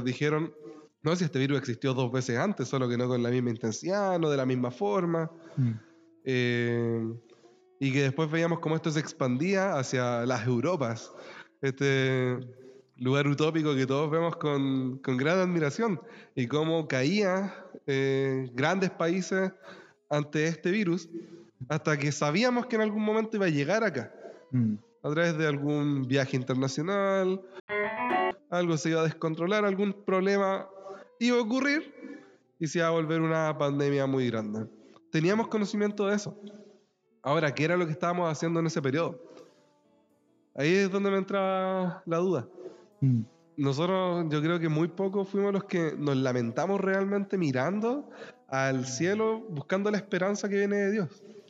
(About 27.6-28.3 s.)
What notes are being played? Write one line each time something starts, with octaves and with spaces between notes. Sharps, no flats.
G#3
A3
B3
A3 C#4 F#4